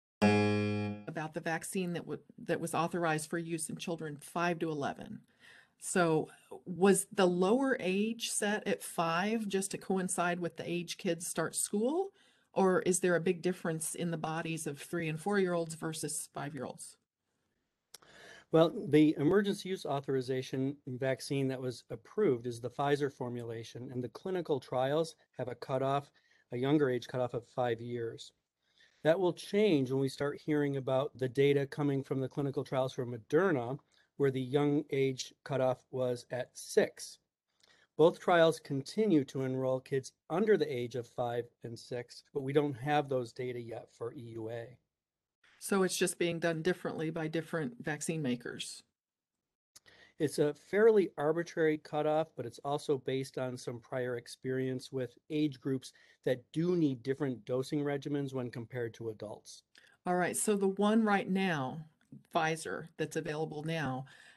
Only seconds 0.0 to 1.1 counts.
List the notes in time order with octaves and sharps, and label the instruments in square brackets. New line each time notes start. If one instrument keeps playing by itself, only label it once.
[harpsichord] G#2